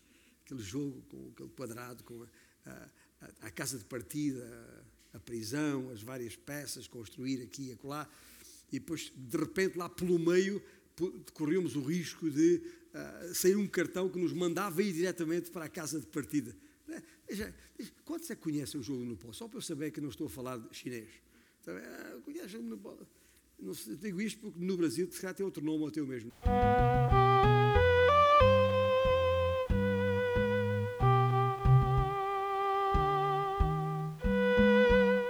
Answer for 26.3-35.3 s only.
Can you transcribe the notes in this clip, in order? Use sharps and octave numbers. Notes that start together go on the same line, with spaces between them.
G2 B3
G#2
B2
C3
B2 G4
B2 G#4
F2 B4
D5
G2 C5
C5
F2
G2 B4
G#2
B2 G4
G4
C3 G4
C3
D3
D3
D#3
G3 B4
G#3
G3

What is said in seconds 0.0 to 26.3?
Aquele jogo com aquele quadrado, com a, a, a casa de partida, a, a prisão, as várias peças, construir aqui e acolá e depois, de repente, lá pelo meio, corríamos o risco de uh, sair um cartão que nos mandava ir diretamente para a casa de partida. Veja, quantos é que conhecem o jogo do Monopólio? Só para eu saber que não estou a falar de chinês. Então, uh, conhecem o Monopólio? Não digo isto porque no Brasil, se calhar, tem outro nome ou tem o mesmo